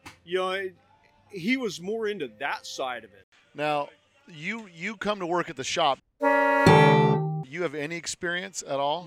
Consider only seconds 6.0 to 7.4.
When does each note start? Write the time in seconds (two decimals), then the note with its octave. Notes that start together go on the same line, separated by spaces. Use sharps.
6.20 C#4 A#4 D5
6.66 C#2 D#3 G4 A4